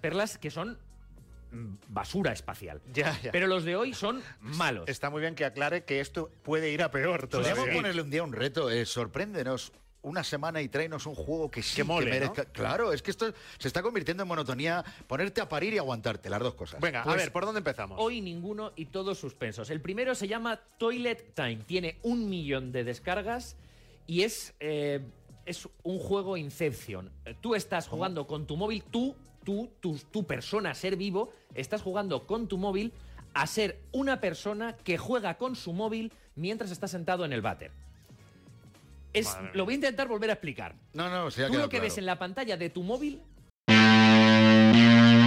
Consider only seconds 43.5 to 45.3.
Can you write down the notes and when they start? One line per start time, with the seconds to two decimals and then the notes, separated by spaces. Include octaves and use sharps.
43.69 A2
44.73 A#2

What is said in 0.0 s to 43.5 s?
Perlas que son mm, basura espacial. Ya, ya. Pero los de hoy son malos. Está muy bien que aclare que esto puede ir a peor todavía. Podríamos ponerle un día un reto, eh, sorpréndenos una semana y tráenos un juego que sí Que mole, merezca. ¿no? Claro, es que esto se está convirtiendo en monotonía, ponerte a parir y aguantarte, las dos cosas. Venga, a Pues ver, ¿por dónde empezamos? Hoy ninguno y todos suspensos. El primero se llama Toilet Time. Tiene un millón de descargas y es, eh, es un juego Inception. Tú estás jugando con tu móvil, tú, tú, tu, tu persona, ser vivo, estás jugando con tu móvil a ser una persona que juega con su móvil mientras está sentado en el váter. Es, Madre lo voy a intentar volver a explicar. No, no, se ha Tú lo que claro. ves en la pantalla de tu móvil